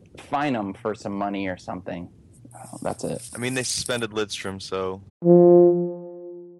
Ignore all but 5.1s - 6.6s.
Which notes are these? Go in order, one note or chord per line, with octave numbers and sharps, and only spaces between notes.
F3